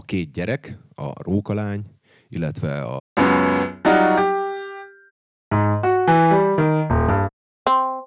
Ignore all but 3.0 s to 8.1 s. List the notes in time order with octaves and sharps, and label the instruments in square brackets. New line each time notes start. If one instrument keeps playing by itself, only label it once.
[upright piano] C#2 F#2 B3 C#4
F#3 G3 D#4 F4 F#4
G4
[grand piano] G#2
F#4
E3
G3
D#3
D#1
G2
[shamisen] C4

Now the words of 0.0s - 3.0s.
két gyerek, a rókalány, illetve